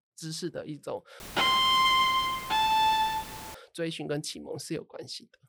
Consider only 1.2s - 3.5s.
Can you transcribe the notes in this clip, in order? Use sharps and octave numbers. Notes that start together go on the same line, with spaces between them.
C6
A5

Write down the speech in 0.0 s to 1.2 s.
知识的一种